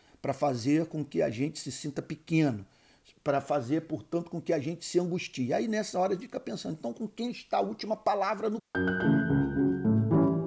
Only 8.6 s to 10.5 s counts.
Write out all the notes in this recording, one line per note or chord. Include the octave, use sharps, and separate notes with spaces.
F#2 G6
F#6
C#3 E3 A3 G6
C#2
C#3 F#3
A2
E3 G3 C#4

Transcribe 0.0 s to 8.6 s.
para fazer com que a gente se sinta pequeno, para fazer, portanto, com que a gente se angustie. Aí nessa hora a gente fica pensando, então com quem está a última palavra no